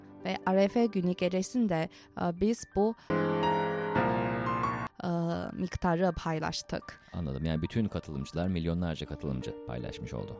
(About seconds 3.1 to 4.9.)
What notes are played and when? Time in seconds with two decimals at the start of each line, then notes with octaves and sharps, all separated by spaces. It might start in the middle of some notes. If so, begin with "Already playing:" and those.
Already playing: G2 E3 G#3 C4
3.43 A#5
3.95 C2 A#2 F3 A#3
4.46 C6
4.63 C#6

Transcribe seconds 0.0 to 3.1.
Ve Arefe günü gecesinde e, biz bu